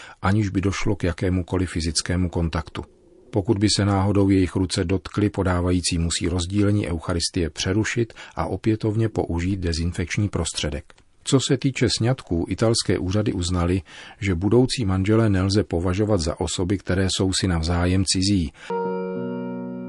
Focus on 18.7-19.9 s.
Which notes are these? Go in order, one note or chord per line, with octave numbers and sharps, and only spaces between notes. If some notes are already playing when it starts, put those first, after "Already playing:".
Already playing: F#3 A#4
F#3
B2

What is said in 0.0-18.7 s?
aniž by došlo k jakémukoliv fyzickému kontaktu. Pokud by se náhodou jejich ruce dotkly, podávající musí rozdílení Eucharistie přerušit a opětovně použít dezinfekční prostředek. Co se týče sňatků, italské úřady uznali, že budoucí manželé nelze považovat za osoby, které jsou si navzájem cizí